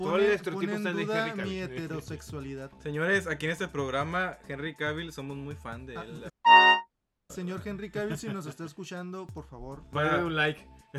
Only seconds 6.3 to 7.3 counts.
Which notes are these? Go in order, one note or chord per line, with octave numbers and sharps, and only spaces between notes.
G#3 C#4 F#4 A#5